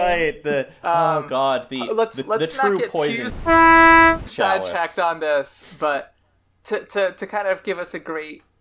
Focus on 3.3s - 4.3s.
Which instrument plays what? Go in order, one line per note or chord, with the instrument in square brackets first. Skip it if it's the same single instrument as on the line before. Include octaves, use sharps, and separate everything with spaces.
[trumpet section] E4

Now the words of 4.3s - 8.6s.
sidetracked on this, but to, to to kind of give us a great